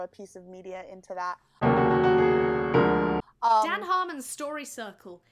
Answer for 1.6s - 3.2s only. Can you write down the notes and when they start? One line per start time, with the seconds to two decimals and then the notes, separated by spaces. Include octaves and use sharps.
1.61 F1 D#2 C#3 F#3 A#3 G4
1.77 F#4
1.91 F#4
2.04 F#4
2.18 G#4
2.74 D2 D3 F3 G#3 A#4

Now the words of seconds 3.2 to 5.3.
Um, Dan Harmon's story circle,